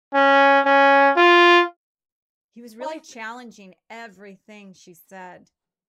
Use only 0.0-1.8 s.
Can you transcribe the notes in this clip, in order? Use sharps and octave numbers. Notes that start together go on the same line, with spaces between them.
C#4
C#4
F4